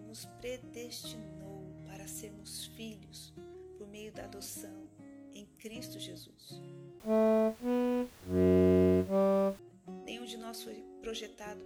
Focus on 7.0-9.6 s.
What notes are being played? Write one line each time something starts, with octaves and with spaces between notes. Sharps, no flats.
A3
B3
F#2
G3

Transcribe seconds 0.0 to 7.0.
nos predestinou para sermos filhos por meio da adoção em Cristo Jesus.